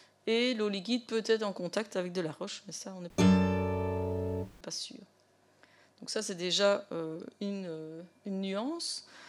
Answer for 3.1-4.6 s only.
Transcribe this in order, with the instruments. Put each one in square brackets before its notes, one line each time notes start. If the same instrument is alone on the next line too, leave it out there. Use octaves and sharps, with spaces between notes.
[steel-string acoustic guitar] F#2 A4 D5